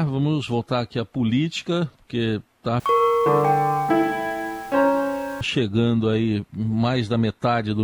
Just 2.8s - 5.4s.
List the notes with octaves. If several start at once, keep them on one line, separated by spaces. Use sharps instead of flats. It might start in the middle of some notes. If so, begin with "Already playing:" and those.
A#4 C#6
D3
G5
A3 E4
C#4 C5 A#5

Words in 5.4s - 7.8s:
chegando aí mais da metade do